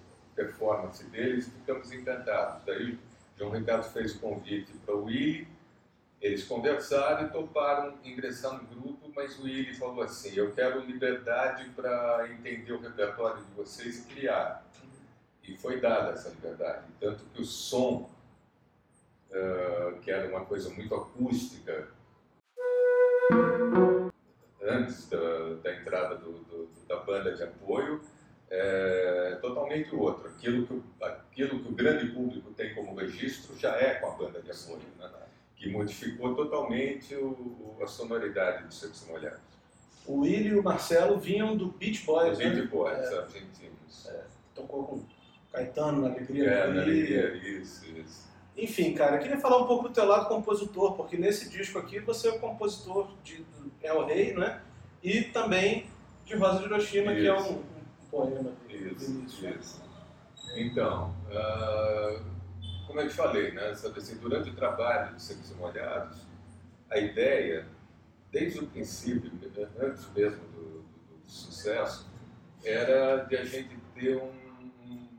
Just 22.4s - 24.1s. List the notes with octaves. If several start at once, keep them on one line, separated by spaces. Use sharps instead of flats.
B4
F3 A#3
F3 F#3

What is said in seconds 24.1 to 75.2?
antes da, da entrada do, do, da banda de apoio é totalmente outro. Aquilo que, o, aquilo que o grande público tem como registro já é com a banda de apoio, né? que modificou totalmente o, a sonoridade do Sexo Molhado. O Willi e o Marcelo vinham do Beach Boys, do né? Beach Boys, é, argentinos. É, tocou com Caetano na Alegria. É, na Alegria, isso, isso. Enfim, cara, eu queria falar um pouco do teu lado compositor, porque nesse disco aqui você é o compositor de El Rei, né? E também de Rosa de Hiroshima, isso. que é um, um poema isso, isso. Então, uh, como eu te falei, né? Sabe assim, durante o trabalho de Secos e Molhados, a ideia, desde o princípio, antes mesmo do, do, do sucesso, era de a gente ter um